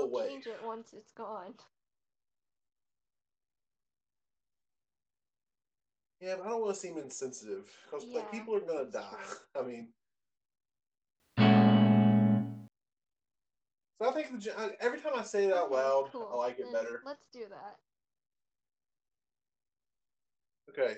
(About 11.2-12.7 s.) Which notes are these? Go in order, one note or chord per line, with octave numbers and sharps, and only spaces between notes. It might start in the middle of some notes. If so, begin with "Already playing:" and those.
A#2 G#3 A3 C#4 F#4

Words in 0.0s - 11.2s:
away. change it once it's gone. Yeah, but I don't want to seem insensitive because Yeah, like people are gonna die. true. I mean,